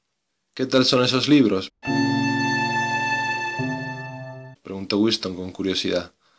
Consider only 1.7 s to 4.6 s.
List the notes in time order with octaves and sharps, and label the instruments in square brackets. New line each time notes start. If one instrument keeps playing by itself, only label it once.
[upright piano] A#2 C#3 E7 [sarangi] A5
[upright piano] C3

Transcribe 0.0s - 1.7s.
¿Qué tal son esos libros?